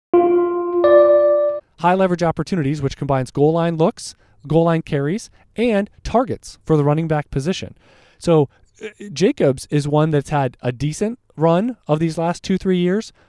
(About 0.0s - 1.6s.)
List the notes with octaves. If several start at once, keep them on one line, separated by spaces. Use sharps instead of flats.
F4
D5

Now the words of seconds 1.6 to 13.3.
high leverage opportunities, which combines goal line looks, goal line carries, and targets for the running back position. So uh, Jacobs is one that's had a decent run of these last two, three years